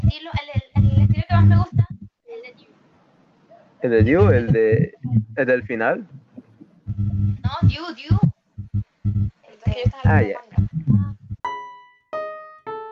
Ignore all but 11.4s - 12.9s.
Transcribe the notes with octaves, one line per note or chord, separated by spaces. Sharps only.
B5
D#5
A4